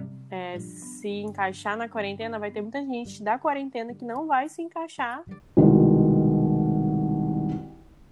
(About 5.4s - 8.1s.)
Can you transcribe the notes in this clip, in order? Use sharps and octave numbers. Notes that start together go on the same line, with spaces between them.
C2 B2 D#3 G#3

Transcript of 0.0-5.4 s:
se encaixar na quarentena, vai ter muita gente da quarentena que não vai se encaixar